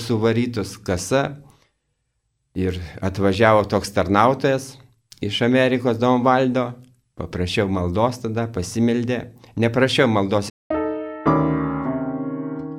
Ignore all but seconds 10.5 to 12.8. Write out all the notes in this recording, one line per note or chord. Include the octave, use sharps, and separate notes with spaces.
D#4 A4
D2 D#3 C#4 B5 D6
C3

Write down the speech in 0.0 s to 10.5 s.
suvarytos kasa. Ir atvažiavo toks tarnautojas iš Amerikos Domvaldo, paprašiau maldos tada, pasimeldė. Neprašiau maldos,